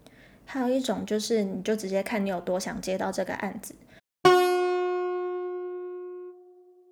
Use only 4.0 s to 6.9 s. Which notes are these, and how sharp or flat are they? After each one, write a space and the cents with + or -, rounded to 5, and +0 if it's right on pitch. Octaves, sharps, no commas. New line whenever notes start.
F#4 -45